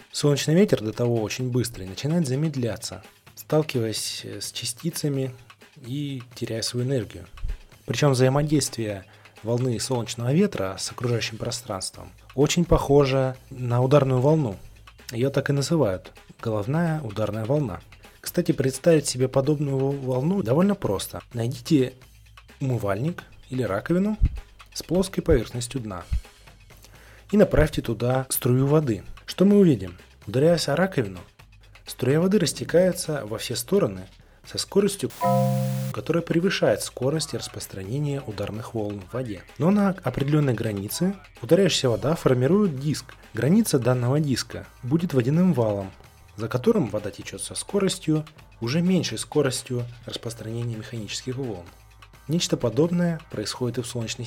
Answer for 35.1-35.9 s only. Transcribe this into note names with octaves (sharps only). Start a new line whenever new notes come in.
C3 G3 C5 F5 B5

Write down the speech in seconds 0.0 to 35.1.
солнечный ветер до того очень быстрый начинает замедляться, сталкиваясь с частицами и теряя свою энергию. Причем взаимодействие волны солнечного ветра с окружающим пространством очень похоже на ударную волну. Ее так и называют– головная ударная волна. Кстати, представить себе подобную волну довольно просто. Найдите умывальник или раковину с плоской поверхностью дна– и направьте туда струю воды. Что мы увидим? Ударяясь о раковину, струя воды растекается во все стороны со скоростью,